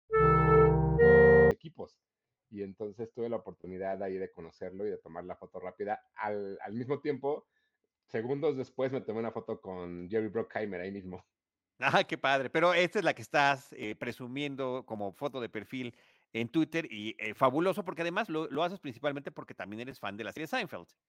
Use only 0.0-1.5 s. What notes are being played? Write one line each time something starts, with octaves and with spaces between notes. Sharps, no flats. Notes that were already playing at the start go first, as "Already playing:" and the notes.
C2 C3 D#3 A4
D#2 D3 F3 A#4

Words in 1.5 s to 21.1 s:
equipos. Y entonces tuve la oportunidad ahí de conocerlo y de tomar la foto rápida. Al, al mismo tiempo, segundos después me tomé una foto con Jerry Brockheimer ahí mismo. Ah, qué padre. Pero esta es la que estás eh, presumiendo como foto de perfil en Twitter y eh, fabuloso porque además lo, lo, haces principalmente porque también eres fan de la serie Seinfeld.